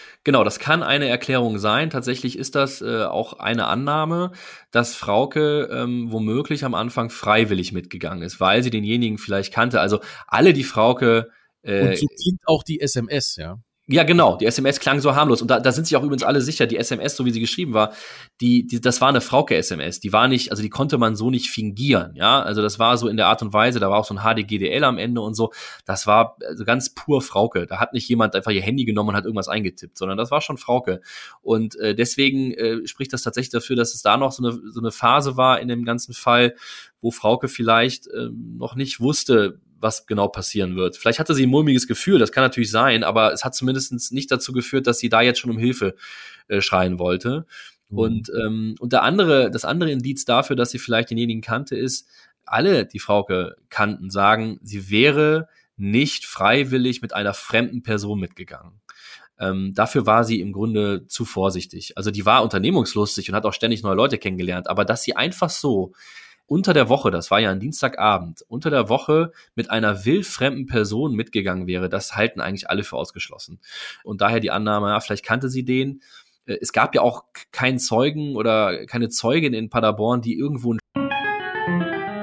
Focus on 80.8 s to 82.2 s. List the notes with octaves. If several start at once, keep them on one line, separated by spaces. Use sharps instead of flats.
C#4
G#5
G#4
F#4
A4
F3
E4
G4
G#3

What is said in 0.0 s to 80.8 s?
Genau, das kann eine Erklärung sein. Tatsächlich ist das äh, auch eine Annahme, dass Frauke ähm, womöglich am Anfang freiwillig mitgegangen ist, weil sie denjenigen vielleicht kannte. Also alle, die Frauke äh, und so klingt auch die SMS, ja. Ja, genau. Die SMS klang so harmlos. Und da, da sind sich auch übrigens alle sicher, die SMS, so wie sie geschrieben war, die, die, das war eine Frauke-SMS. Die war nicht, also die konnte man so nicht fingieren, ja. Also das war so in der Art und Weise, da war auch so ein HDGDL am Ende und so. Das war also ganz pur Frauke. Da hat nicht jemand einfach ihr Handy genommen und hat irgendwas eingetippt, sondern das war schon Frauke. Und äh, deswegen äh, spricht das tatsächlich dafür, dass es da noch so eine, so eine Phase war in dem ganzen Fall, wo Frauke vielleicht äh, noch nicht wusste, was genau passieren wird. Vielleicht hatte sie ein mulmiges Gefühl, das kann natürlich sein, aber es hat zumindest nicht dazu geführt, dass sie da jetzt schon um Hilfe äh, schreien wollte. Mhm. Und, ähm, und der andere, das andere Indiz dafür, dass sie vielleicht denjenigen kannte, ist, alle, die Frauke kannten, sagen, sie wäre nicht freiwillig mit einer fremden Person mitgegangen. Ähm, dafür war sie im Grunde zu vorsichtig. Also die war unternehmungslustig und hat auch ständig neue Leute kennengelernt, aber dass sie einfach so unter der Woche, das war ja ein Dienstagabend, unter der Woche mit einer wildfremden Person mitgegangen wäre, das halten eigentlich alle für ausgeschlossen. Und daher die Annahme, ja, vielleicht kannte sie den. Äh, es gab ja auch keinen Zeugen oder keine Zeugin in Paderborn, die irgendwo einen